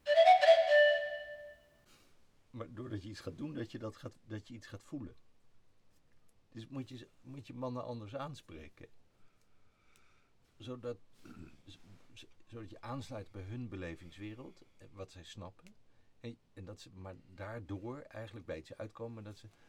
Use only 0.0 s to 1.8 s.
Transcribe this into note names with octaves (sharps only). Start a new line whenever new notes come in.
D5
E5
F#5
D5
E5
D5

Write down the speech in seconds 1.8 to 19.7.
Maar doordat je iets gaat doen, dat je, dat gaat, dat je iets gaat voelen. Dus moet je, moet je mannen anders aanspreken. Zodat, zodat je aansluit bij hun belevingswereld, eh, wat zij snappen. En, en dat ze maar daardoor eigenlijk bij iets uitkomen dat ze,